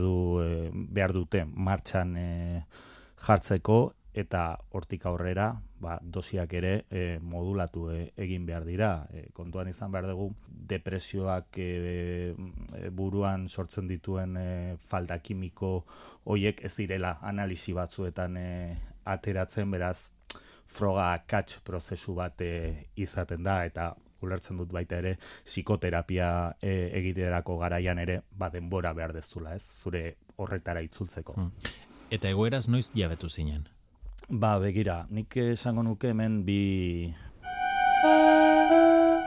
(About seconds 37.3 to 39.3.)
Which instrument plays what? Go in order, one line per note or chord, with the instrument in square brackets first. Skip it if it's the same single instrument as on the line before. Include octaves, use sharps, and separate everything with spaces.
[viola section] F#5 G5
[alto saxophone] D#4
E4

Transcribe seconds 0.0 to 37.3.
du, e, behar dute martxan e, jartzeko, eta hortik aurrera, ba, dosiak ere e, modulatu e, egin behar dira. E, kontuan izan behar dugu, depresioak e, buruan sortzen dituen e, falta kimiko hoiek ez direla analisi batzuetan e, ateratzen, beraz, froga catch prozesu bat e, izaten da, eta ulertzen dut baita ere, psikoterapia e, egiterako garaian ere, ba, denbora behar dezula, ez? Zure horretara itzultzeko. Eta egoeraz noiz jabetu zinen? Ba, begira, nik esango nuke hemen bi,